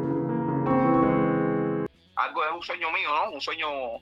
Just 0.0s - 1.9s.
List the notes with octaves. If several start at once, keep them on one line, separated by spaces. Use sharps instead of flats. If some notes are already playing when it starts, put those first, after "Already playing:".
Already playing: C#3 E3 A#3
C#3
A#3
C#3
C4 C#6
E3
C#6
G#3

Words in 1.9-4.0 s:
Algo es un sueño mío, ¿no? Un sueño